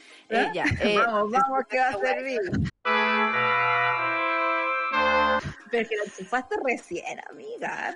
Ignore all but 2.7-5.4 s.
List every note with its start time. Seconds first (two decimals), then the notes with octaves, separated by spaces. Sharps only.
2.86 A3 G#4 B4 D6 E6
3.33 B2 B4 F5 A#6
3.98 E4 C5
4.93 D2 D4 C5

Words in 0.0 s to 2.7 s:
¿Eh? Eh, ya, eh, vamos, vamos, que va a servir.